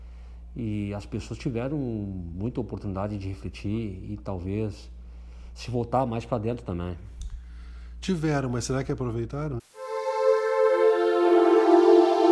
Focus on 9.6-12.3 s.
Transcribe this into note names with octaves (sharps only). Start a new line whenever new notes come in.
A4 C5
F4 A4
E4 G4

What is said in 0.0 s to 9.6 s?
e as pessoas tiveram muita oportunidade de refletir e talvez se voltar mais para dentro também. Tiveram, mas será que aproveitaram?